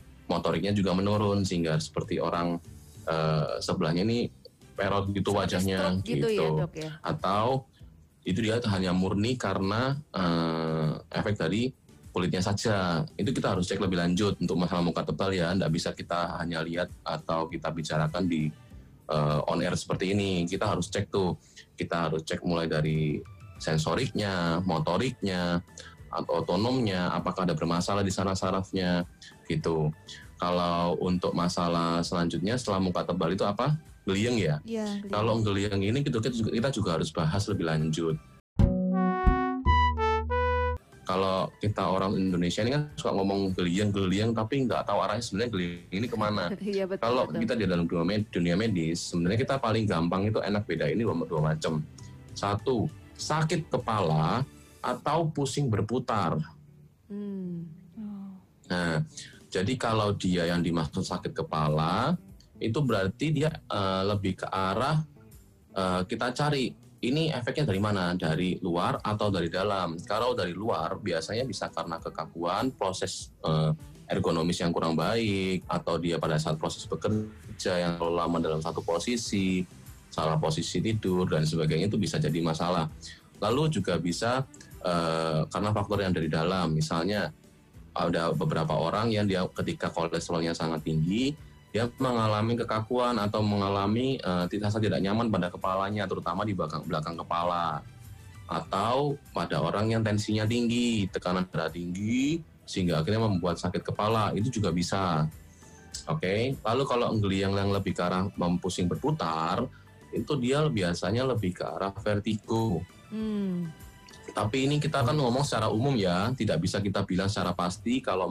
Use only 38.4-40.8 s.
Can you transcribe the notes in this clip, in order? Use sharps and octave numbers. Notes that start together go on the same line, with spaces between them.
F#3 B3
F#4
C4
D#2 B5
A4
B4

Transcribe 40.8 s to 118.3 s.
Kalau kita orang Indonesia ini kan suka ngomong geliang-geliang tapi nggak tahu arahnya sebenarnya geliang ini ke mana. Iya betul. Kalau betul. kita di dalam dunia, med- dunia medis, sebenarnya kita paling gampang itu enak beda ini dua, dua macam. Satu, sakit kepala atau pusing berputar. Hmm. Nah, jadi kalau dia yang dimaksud sakit kepala, itu berarti dia eh, lebih ke arah eh, kita cari ini efeknya dari mana? Dari luar atau dari dalam? Kalau dari luar biasanya bisa karena kekakuan, proses eh, ergonomis yang kurang baik, atau dia pada saat proses bekerja yang terlalu lama dalam satu posisi, salah posisi tidur dan sebagainya itu bisa jadi masalah. Lalu juga bisa eh, karena faktor yang dari dalam, misalnya ada beberapa orang yang dia ketika kolesterolnya sangat tinggi, dia mengalami kekakuan atau mengalami tidak rasa tidak nyaman pada kepalanya, terutama di belakang belakang kepala. Atau pada orang yang tensinya tinggi, tekanan darah tinggi, sehingga akhirnya membuat sakit kepala, itu juga bisa. Oke, lalu kalau geliang yang lebih ke arah mempusing berputar, itu dia biasanya lebih ke arah vertigo. Hmm. Tapi ini kita kan ngomong secara umum ya, tidak bisa kita bilang secara pasti kalau